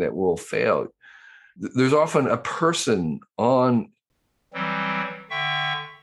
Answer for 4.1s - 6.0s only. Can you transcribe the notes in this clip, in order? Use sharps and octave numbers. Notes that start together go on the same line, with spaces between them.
E3 F#3 G3 C4
D3 E5 G5 C#6